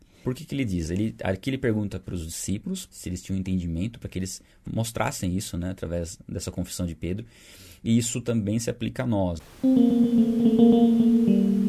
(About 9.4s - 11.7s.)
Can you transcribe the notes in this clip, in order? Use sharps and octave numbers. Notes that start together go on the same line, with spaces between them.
C4
A#3
A#3
A#3
A3
A#3
A3
A#3
A#3
A3
G3